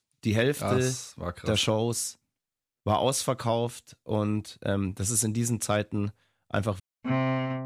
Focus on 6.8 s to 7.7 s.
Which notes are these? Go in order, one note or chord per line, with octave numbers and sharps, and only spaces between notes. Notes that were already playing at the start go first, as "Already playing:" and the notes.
C3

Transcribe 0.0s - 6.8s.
die Hälfte der. Shows war ausverkauft und ähm, das ist in diesen Zeiten einfach